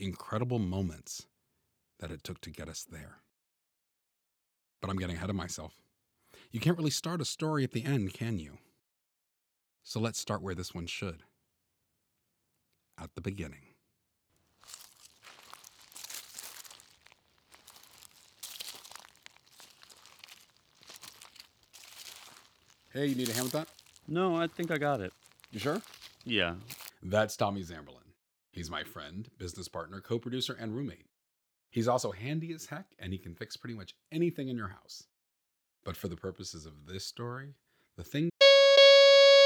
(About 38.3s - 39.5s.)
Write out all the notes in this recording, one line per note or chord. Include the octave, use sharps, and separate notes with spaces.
C#5
C#5